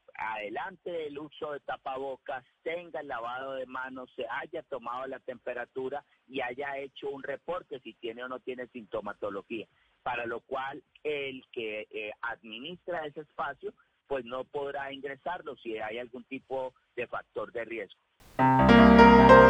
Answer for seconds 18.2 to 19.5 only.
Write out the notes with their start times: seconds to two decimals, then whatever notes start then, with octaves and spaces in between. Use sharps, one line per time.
18.39 C3
18.59 C2
18.69 A#3
18.79 C2
18.98 C3 A#4
19.19 C3
19.29 C5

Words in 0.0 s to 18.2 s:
adelante del uso de tapabocas, tenga el lavado de manos, se haya tomado la temperatura y haya hecho un reporte si tiene o no tiene sintomatología. Para lo cual el que eh, administra ese espacio pues no podrá ingresarlo si hay algún tipo de factor de riesgo.